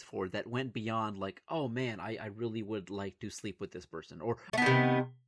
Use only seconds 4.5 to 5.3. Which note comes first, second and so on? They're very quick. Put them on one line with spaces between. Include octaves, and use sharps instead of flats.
A3 B3 D#3 C3